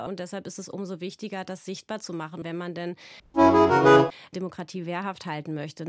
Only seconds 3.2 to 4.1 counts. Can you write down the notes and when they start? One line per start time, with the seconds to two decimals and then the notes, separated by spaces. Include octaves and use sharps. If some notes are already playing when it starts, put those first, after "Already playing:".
3.37 F#2 C#4 E4
3.53 E4 G#4
3.69 C#3 E3 F#4 A#4
3.85 G#4 B4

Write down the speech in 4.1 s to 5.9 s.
Demokratie wehrhaft halten möchte.